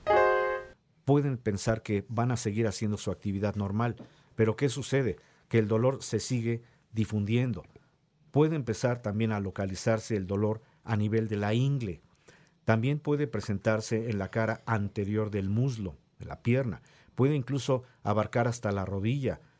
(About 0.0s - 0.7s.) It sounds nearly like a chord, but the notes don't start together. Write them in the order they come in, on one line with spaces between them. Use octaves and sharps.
D#5 G#4 F#4 C5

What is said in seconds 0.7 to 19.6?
pueden pensar que van a seguir haciendo su actividad normal. Pero ¿qué sucede? Que el dolor se sigue difundiendo. Puede empezar también a localizarse el dolor a nivel de la ingle. También puede presentarse en la cara anterior del muslo, de la pierna. Puede incluso abarcar hasta la rodilla